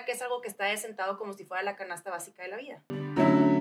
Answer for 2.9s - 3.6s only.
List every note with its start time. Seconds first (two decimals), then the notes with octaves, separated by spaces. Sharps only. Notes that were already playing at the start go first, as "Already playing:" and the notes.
Already playing: D3 G3 B3 D4
3.16 D3 F#3 A3 C#4 E4